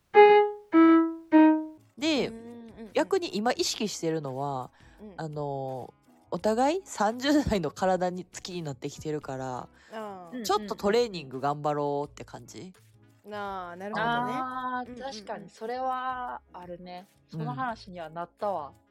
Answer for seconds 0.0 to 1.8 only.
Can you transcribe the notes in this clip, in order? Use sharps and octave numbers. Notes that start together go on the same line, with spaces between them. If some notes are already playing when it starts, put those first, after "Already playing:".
G#4
E4
D#4